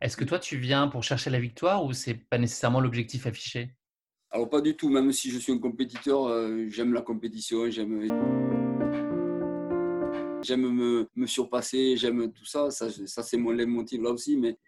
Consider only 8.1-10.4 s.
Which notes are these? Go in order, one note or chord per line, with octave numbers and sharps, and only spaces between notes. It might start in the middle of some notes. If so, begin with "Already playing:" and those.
Already playing: A#3 D4
C3
A#3
D4
F3
D4
F4
D4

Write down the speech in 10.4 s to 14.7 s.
j'aime me, me surpasser, j'aime tout ça, ça, ça c'est mon motif là aussi, mais